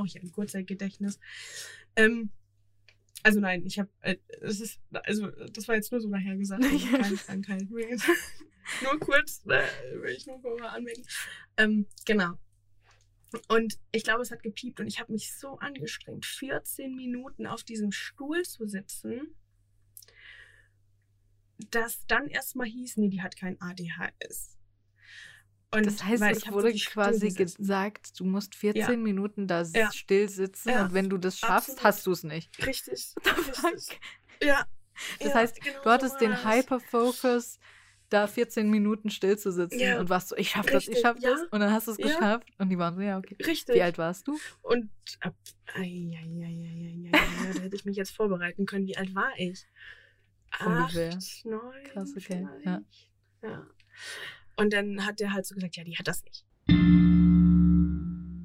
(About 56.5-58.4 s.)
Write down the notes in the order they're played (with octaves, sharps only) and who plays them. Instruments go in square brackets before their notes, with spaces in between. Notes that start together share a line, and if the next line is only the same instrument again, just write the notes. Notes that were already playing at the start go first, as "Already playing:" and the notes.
[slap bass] D2 F3 D4